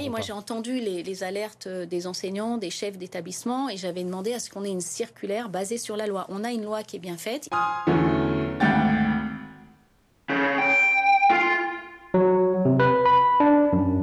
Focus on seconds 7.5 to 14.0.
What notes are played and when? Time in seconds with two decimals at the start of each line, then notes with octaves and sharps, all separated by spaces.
7.52 G#5 C6 D#6 F6
7.87 E2 D3 E3 F#3 A3 C#4
8.60 G#1 D2 F#5 G5 A6
10.30 C#3
10.58 G5
11.31 F4
12.14 F#3
12.65 C3
12.80 B4
13.06 B5
13.40 D4
13.73 F#2